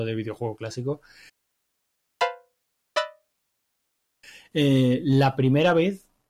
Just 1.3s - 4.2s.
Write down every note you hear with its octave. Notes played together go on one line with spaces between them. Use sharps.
B4 C5 F5 A5 B5
D5 D#5 B5 E6 F#6 A6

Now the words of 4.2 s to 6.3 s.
eh, la primera vez